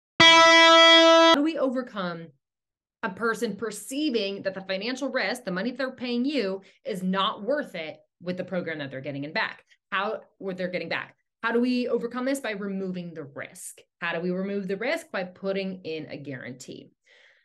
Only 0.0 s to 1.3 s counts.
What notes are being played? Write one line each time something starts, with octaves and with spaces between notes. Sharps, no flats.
E4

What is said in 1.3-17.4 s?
do we overcome a person perceiving that the financial risk, the money they're paying you, is not worth it with the program that they're getting in back? How, what they're getting back? How do we overcome this? By removing the risk. How do we remove the risk? By putting in a guarantee.